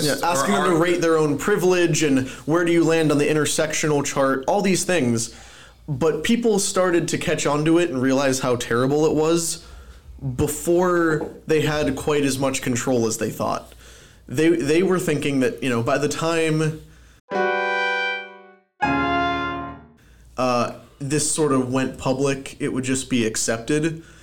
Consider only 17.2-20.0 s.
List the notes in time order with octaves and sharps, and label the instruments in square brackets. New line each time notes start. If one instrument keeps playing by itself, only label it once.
[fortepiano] G3 F#4 [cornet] B4 [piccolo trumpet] G5
[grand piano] D#1 C#2 C#3 [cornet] F4 [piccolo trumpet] F5 [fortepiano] G#5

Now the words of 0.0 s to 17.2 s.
Yeah, asking them to are- rate their own privilege and where do you land on the intersectional chart, all these things. But people started to catch on to it and realize how terrible it was before they had quite as much control as they thought. They they were thinking that, you know, by the time